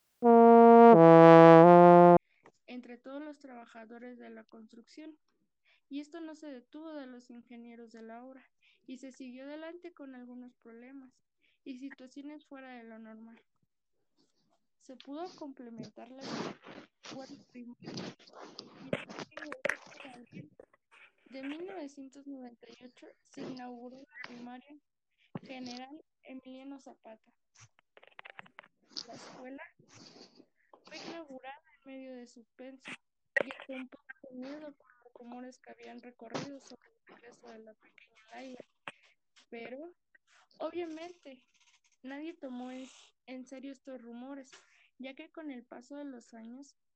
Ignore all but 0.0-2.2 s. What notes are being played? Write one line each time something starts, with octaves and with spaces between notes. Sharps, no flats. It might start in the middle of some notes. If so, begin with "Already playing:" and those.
A#3
E3
F3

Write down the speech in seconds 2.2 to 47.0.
entre todos los trabajadores de la construcción, y esto no se detuvo de los ingenieros de la obra, y se siguió adelante con algunos problemas y situaciones fuera de lo normal. Se pudo complementar la de 1998 se inauguró la primaria General Emiliano Zapata. La escuela fue inaugurada en medio de suspenso y de miedo por los rumores que habían recorrido sobre el regreso de la pequeña Laila. Pero, obviamente, nadie tomó en serio estos rumores, ya que con el paso de los años,